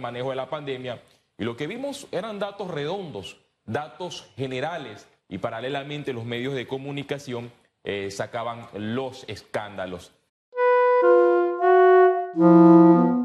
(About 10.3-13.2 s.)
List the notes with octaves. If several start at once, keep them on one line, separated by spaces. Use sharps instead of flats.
B4
F4 B4
F#4 F5
F3 E4
B3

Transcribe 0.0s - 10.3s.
manejo de la pandemia. Y lo que vimos eran datos redondos, datos generales, y paralelamente los medios de comunicación eh, sacaban los escándalos.